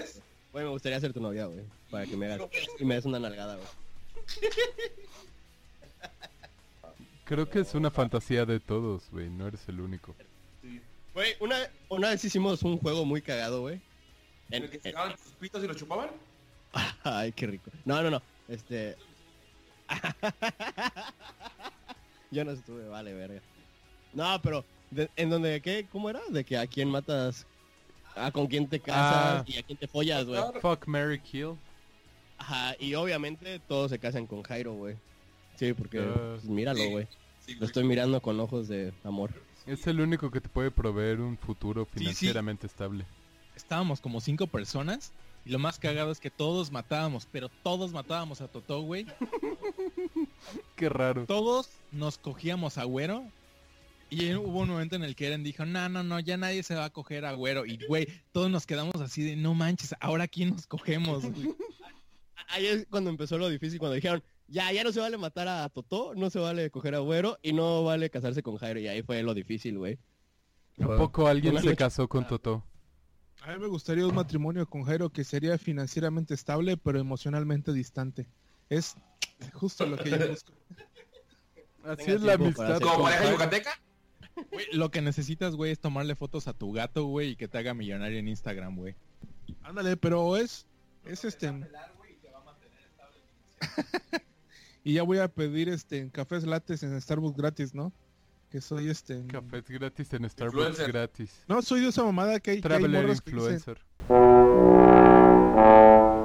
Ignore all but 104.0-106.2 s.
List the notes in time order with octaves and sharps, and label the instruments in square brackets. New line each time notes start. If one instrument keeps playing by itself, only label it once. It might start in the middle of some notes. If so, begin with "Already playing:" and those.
[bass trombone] B2
B1
A2